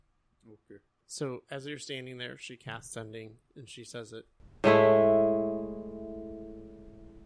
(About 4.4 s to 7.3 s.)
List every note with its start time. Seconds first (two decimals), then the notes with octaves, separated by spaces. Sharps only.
4.64 A2 G#3 A3 E4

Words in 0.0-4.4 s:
okay. So as you're standing there, she casts sending and she says it.